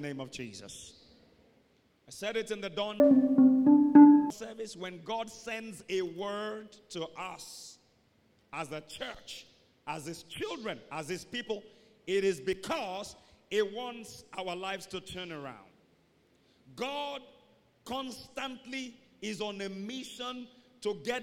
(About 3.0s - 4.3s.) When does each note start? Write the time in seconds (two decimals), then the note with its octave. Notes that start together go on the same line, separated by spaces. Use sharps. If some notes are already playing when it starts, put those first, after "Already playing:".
Already playing: C#4 D5
3.11 C4
3.38 C4
3.67 D4
3.95 D4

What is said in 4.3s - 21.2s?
service when God sends a word to us as a church, as his children, as his people, it is because he wants our lives to turn around. God constantly is on a mission to get